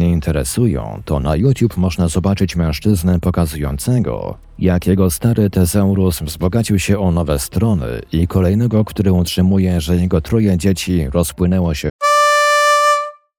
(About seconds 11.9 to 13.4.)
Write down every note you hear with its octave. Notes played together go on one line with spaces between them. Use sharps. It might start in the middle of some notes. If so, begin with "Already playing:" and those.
D5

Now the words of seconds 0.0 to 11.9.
nie interesują, to na YouTube można zobaczyć mężczyznę pokazującego, jak jego stary tezaurus wzbogacił się o nowe strony i kolejnego, który utrzymuje, że jego troje dzieci rozpłynęło się